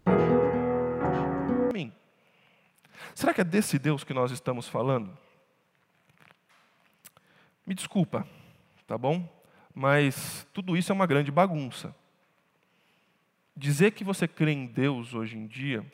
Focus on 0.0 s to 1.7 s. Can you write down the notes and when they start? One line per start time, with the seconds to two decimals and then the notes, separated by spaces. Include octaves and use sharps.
0.06 E2 B2 F#3 A#3 E4 G#4
0.18 E3
0.29 B3
0.42 C#4
0.53 B3
1.01 D#2 C#3 F#3 C#4
1.48 B3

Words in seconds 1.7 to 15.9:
mim. Será que é desse Deus que nós estamos falando? Me desculpa, tá bom? Mas tudo isso é uma grande bagunça. Dizer que você crê em Deus hoje em dia,